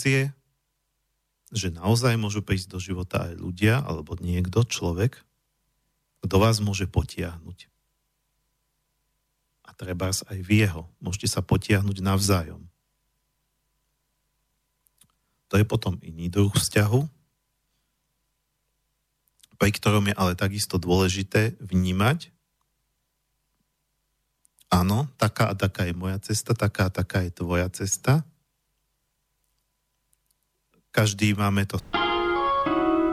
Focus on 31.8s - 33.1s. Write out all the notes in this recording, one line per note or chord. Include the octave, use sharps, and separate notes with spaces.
F4 G#4 A#4 C6
C#5
D#4 E4 F#4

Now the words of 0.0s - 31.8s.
je, že naozaj môžu prísť do života aj ľudia, alebo niekto, človek, kto vás môže potiahnuť. Treba aj v jeho. Môžete sa potiahnuť navzájom. To je potom iný druh vzťahu, pri ktorom je ale takisto dôležité vnímať, áno, taká a taká je moja cesta, taká a taká je tvoja cesta. Každý máme to